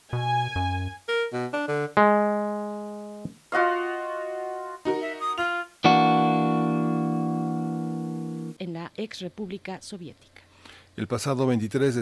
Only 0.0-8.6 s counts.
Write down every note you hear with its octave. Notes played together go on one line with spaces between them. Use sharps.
B2 G#5
F#2
A#4
B2
D4
D3
G#3
F4 F#4 D#5 F5
D#4 F#4 A#4
E5
D#6
F4 F7
E3 A#3 D4 F#4